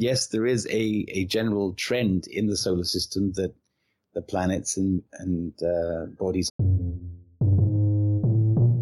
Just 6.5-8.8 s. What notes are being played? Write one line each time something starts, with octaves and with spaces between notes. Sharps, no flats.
F#2
F2
G2
G#2
A2
A#2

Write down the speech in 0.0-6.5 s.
yes, there is a a general trend in the solar system that the planets and and uh, bodies